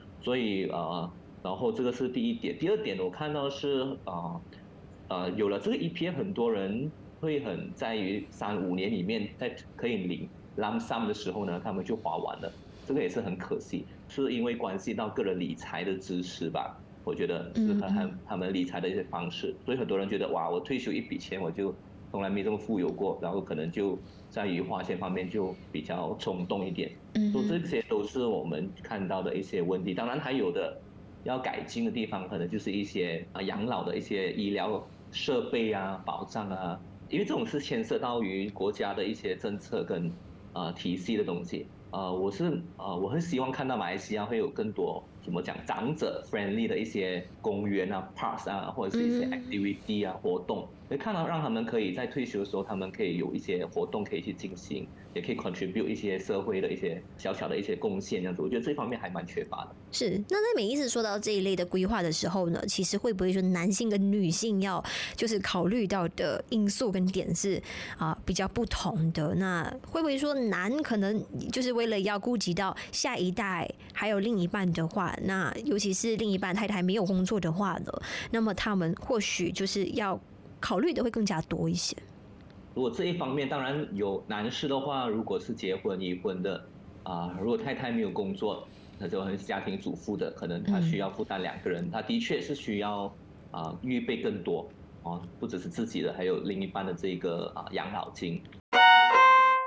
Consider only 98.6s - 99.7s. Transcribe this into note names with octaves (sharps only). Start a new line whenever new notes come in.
F#5 A#5
C5